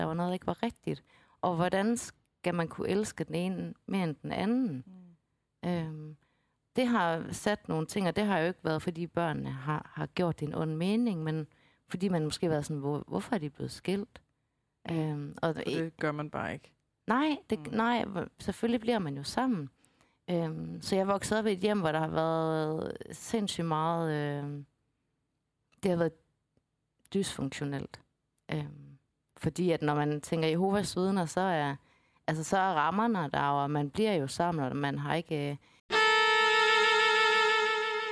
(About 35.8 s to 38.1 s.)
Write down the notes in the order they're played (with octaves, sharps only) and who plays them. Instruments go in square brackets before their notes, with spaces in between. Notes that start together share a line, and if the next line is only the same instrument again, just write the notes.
[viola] A4 A#4